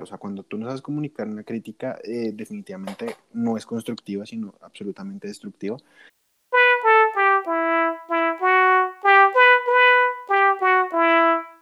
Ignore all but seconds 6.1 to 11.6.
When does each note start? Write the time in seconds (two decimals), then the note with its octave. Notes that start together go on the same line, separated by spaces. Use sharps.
6.53 B4
6.84 A4
7.15 G4
7.47 E4
8.10 E4
8.41 F#4
9.04 G4
9.35 B4
9.67 B4
10.29 G4
10.61 F#4
10.93 E4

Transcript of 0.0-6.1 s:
O sea, cuando tú no sabes comunicar una crítica, eh, definitivamente no es constructiva, sino absolutamente destructiva.